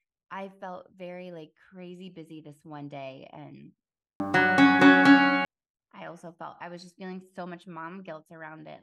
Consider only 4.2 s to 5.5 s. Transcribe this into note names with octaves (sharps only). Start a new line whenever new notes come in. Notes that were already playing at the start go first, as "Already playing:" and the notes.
Already playing: G2
F#3
C#4
F#3 C#4
C#4